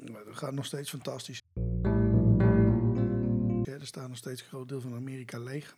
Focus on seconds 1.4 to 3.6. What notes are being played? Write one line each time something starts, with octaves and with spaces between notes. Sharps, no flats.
A#1
A2 G3
A#1
A2 G3
A#2
G3 C4 F4
A#2
F4